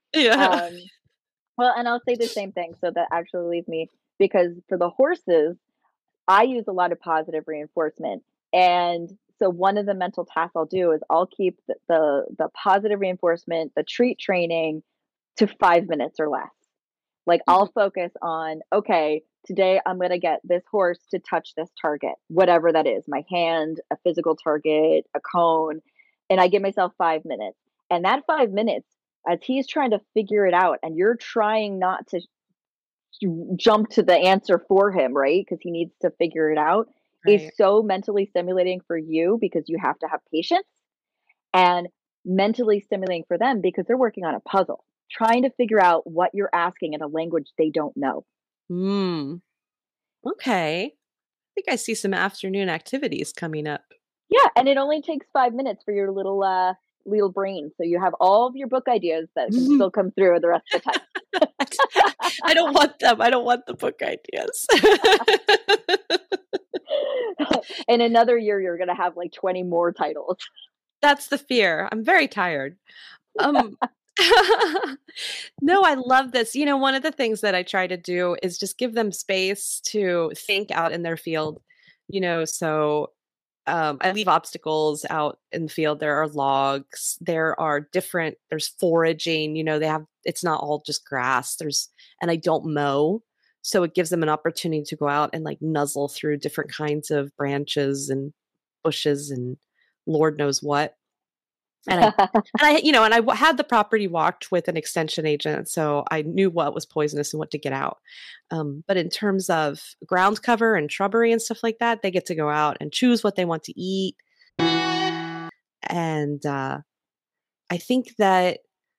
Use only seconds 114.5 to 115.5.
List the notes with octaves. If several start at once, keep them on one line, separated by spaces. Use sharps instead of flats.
E3 F#4